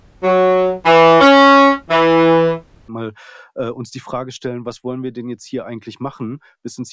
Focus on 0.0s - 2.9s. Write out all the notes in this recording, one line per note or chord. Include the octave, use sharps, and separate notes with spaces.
F#3
E3
C#4
E3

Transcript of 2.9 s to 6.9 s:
mal äh, uns die Frage stellen, was wollen wir denn jetzt hier eigentlich machen bis ins